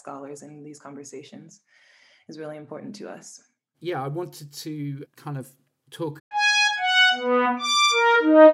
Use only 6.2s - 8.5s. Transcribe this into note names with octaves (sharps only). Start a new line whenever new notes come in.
G#5
F#5
B3
D6
A#4
D#4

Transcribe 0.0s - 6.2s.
scholars in these conversations is really important to us. Yeah i wanted to kind of talk